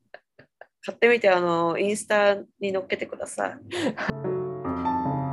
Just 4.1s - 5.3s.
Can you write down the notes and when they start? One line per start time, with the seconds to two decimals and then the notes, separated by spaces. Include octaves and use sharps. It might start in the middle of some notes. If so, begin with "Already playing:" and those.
Already playing: C#3 A3
4.24 F#3
4.65 F2
4.85 A5
5.05 C#3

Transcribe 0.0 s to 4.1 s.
買ってみて、あの、インスタに載っけてください。